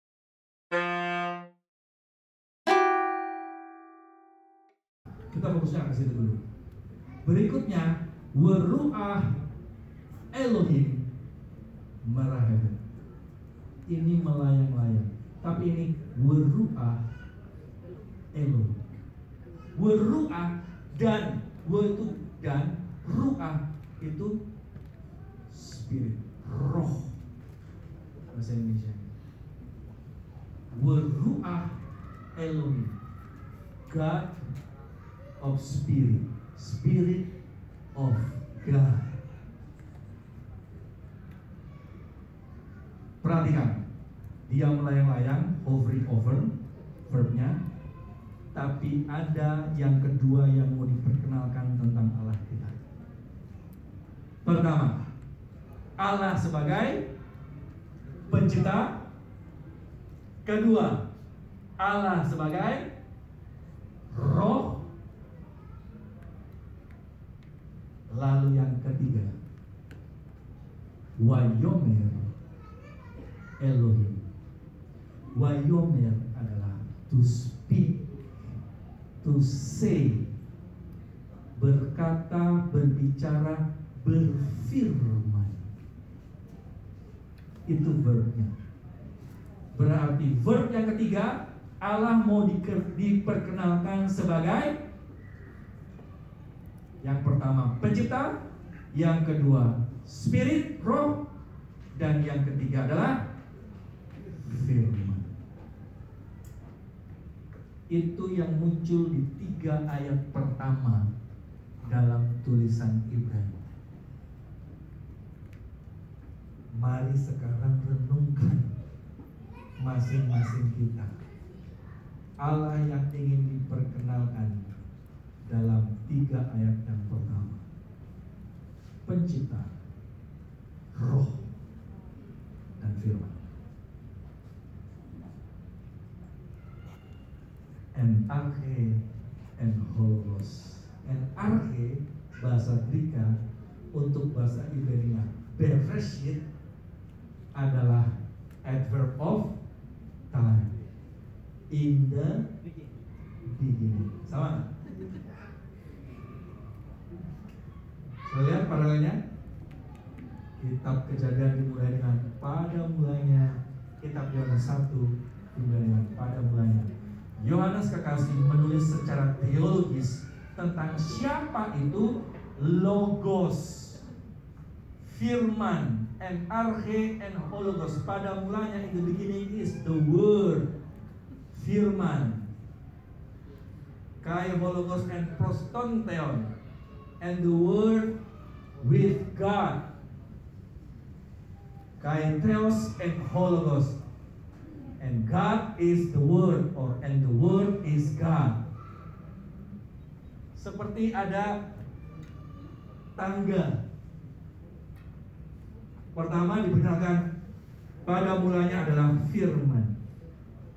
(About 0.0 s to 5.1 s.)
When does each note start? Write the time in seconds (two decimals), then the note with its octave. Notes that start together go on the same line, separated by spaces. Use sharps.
0.72 F3
2.67 E4 F#4 G4 D6